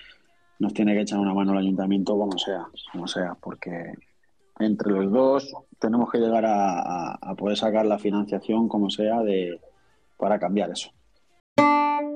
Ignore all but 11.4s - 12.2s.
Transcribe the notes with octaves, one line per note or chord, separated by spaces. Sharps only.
D4